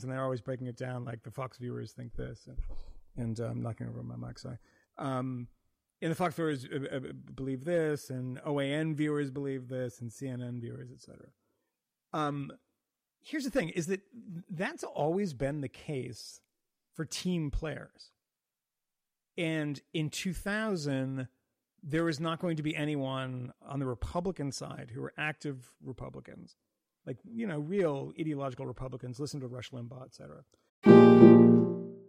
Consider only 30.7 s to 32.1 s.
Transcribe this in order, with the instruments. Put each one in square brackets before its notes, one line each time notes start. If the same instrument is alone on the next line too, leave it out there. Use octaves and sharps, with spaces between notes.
[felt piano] A#2 F3 G#3 [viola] G4
[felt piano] A#2 F3 G#3